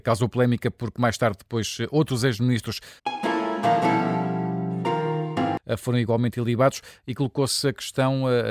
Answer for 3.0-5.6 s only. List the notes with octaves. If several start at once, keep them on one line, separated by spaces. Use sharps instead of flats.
G#5
G#3 A#3 C#4 E4 F4 A4
A#2 D#3 F3 A3 A#3 F4
B2 F3 G3 C#4 E4 A4
D#3 F4 A#4 A#5
G#2 E3 C4 F4